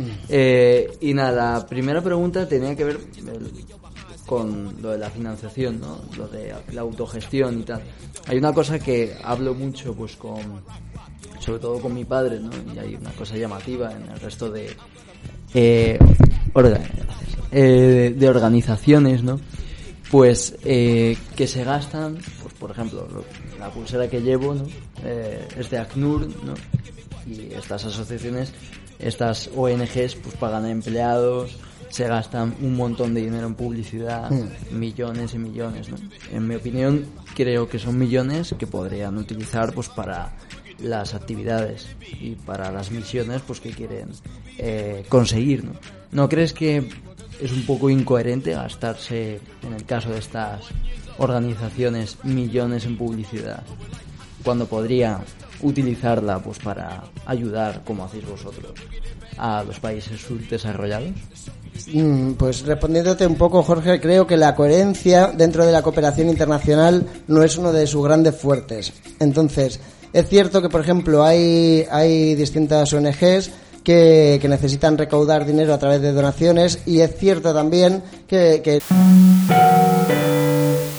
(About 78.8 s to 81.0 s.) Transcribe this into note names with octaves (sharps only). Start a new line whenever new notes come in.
F#3
E3 F#3 A#4 F#5
D3 B4 D5